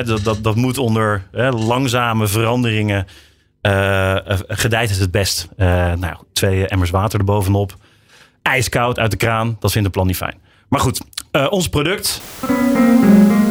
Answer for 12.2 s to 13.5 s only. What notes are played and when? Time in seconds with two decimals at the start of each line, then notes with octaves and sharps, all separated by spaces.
12.43 C4
12.49 B3 C#4
12.75 A#3 C4
13.02 F#3 G#3
13.30 G#3 A#3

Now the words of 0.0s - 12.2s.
Dat, dat, dat moet onder hè, langzame veranderingen. Uh, gedijt het het best. Uh, nou, twee emmers water erbovenop. Ijskoud uit de kraan. Dat vindt de plant niet fijn. Maar goed, ons product.